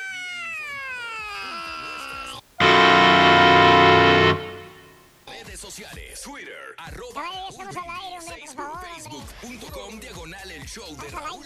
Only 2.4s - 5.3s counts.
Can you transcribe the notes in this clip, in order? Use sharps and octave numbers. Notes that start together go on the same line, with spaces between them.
F#2 D#3 F4 F#4 A4 F5 B5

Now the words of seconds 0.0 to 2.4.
bien informado?